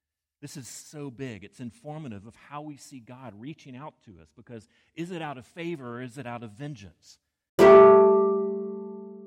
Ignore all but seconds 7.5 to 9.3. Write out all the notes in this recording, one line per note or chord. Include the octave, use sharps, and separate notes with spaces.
G3 A3 G4